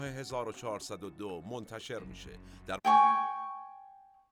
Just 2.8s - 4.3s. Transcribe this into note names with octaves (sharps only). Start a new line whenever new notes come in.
G5 G#5 C#6